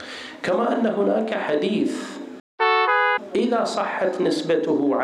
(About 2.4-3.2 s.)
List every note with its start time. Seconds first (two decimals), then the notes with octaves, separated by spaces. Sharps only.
2.59 F#4 A4
2.87 G#4 B4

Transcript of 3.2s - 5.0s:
إذا صحت نسبته